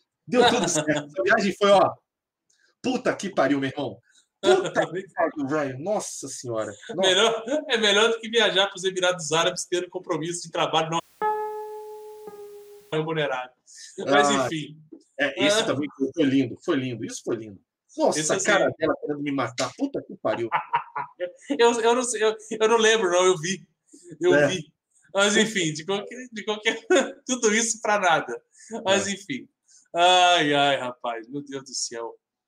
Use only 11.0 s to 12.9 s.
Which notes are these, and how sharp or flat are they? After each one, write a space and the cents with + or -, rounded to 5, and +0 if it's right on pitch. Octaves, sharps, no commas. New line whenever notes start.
G#4 +45
G#4 -20